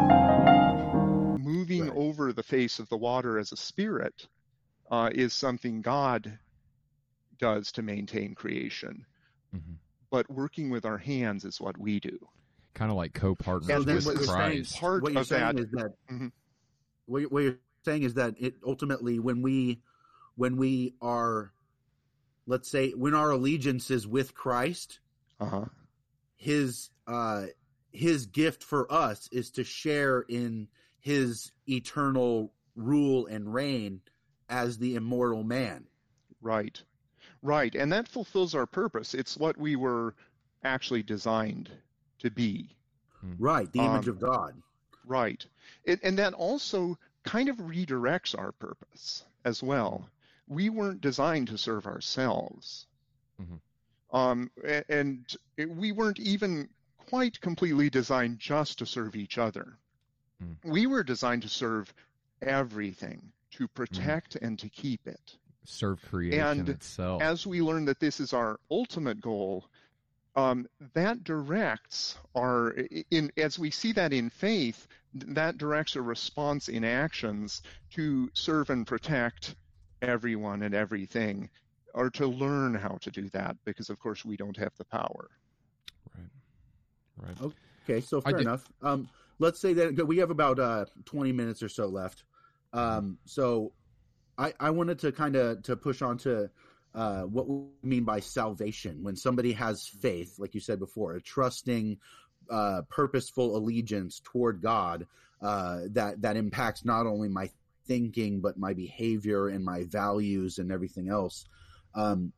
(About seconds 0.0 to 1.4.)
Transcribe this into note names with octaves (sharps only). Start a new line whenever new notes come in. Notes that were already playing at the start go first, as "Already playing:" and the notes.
Already playing: F2 D3 G3 G5 G#5
F1 F5
D#5
F2 D3 G3
F5
D#2
D#3 G3